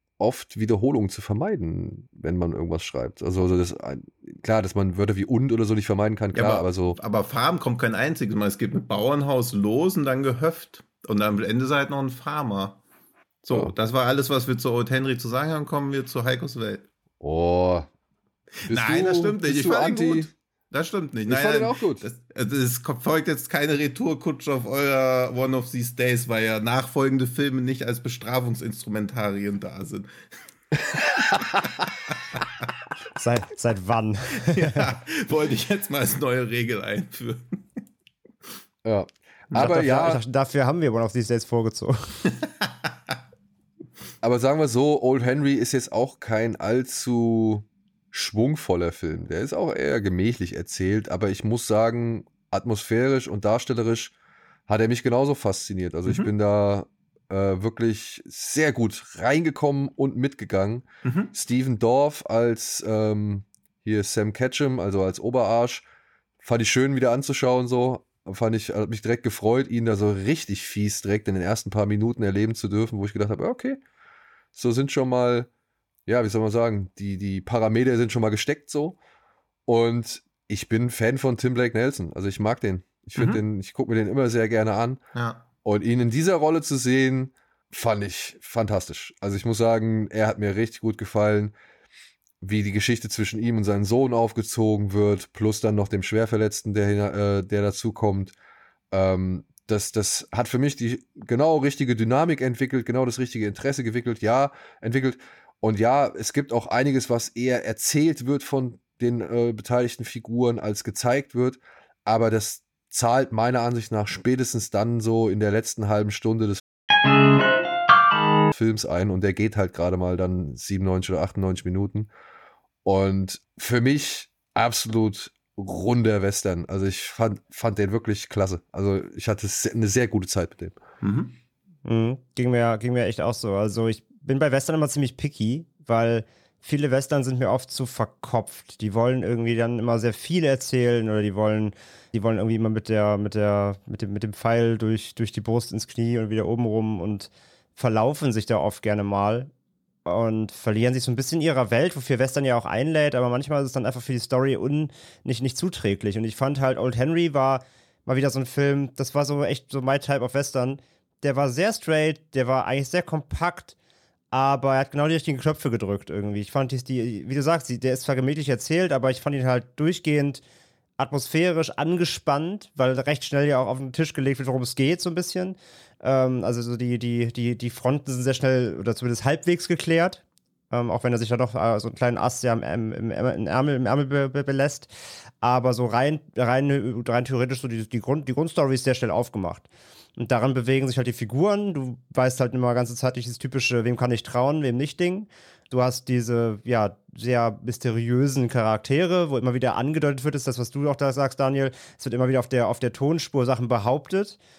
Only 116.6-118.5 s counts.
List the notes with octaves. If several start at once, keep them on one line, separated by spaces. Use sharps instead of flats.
G#5
C#3 G#3 D4 G#4 E5
D#4 F4 C5 E5 F#6
F5
F5 C#6 D6 F6 G6
D#3 G#3 A5 B5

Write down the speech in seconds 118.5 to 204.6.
Films ein und der geht halt gerade mal dann 97 oder 98 Minuten. Und für mich absolut runder Western. Also ich fand, fand den wirklich klasse. Also ich hatte eine sehr gute Zeit mit dem. Mhm. Mhm. Ging mir, ging mir echt auch so. Also ich bin bei Western immer ziemlich picky, weil viele Western sind mir oft zu verkopft. Die wollen irgendwie dann immer sehr viel erzählen oder die wollen, die wollen irgendwie immer mit der, mit der, mit dem, mit dem Pfeil durch, durch die Brust ins Knie und wieder oben rum und verlaufen sich da oft gerne mal und verlieren sich so ein bisschen in ihrer Welt, wofür Western ja auch einlädt, aber manchmal ist es dann einfach für die Story un, nicht, nicht zuträglich. Und ich fand halt, Old Henry war mal wieder so ein Film, das war so echt so my type of Western. Der war sehr straight, der war eigentlich sehr kompakt, aber er hat genau die richtigen Knöpfe gedrückt irgendwie. Ich fand die, wie du sagst, der ist zwar gemächlich erzählt, aber ich fand ihn halt durchgehend atmosphärisch angespannt, weil recht schnell ja auch auf den Tisch gelegt wird, worum es geht, so ein bisschen. Ähm, also so die, die, die, die Fronten sind sehr schnell oder zumindest halbwegs geklärt. Ähm, auch wenn er sich da noch äh, so einen kleinen Ast ja im, im, im, im Ärmel, im Ärmel be, be, belässt. Aber so rein, rein, rein theoretisch so die, die, Grund, die Grundstory ist sehr schnell aufgemacht. Und daran bewegen sich halt die Figuren. Du weißt halt immer ganze Zeit dieses typische, wem kann ich trauen, wem nicht Ding. Du hast diese, ja, sehr mysteriösen Charaktere, wo immer wieder angedeutet wird, ist das, was du auch da sagst, Daniel. Es wird immer wieder auf der, auf der Tonspur Sachen behauptet.